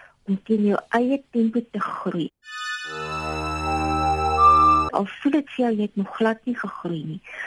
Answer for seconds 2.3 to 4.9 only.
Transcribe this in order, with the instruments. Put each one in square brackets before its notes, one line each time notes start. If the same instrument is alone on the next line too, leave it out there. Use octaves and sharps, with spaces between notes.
[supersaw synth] D#6 F#6 A6
D#2 E6
[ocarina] G5
D6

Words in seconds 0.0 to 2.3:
om teen jou eie tempo te groei.